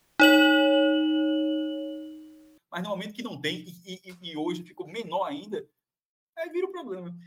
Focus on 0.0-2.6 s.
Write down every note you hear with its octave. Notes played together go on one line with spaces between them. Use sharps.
D#4 C#5 F#7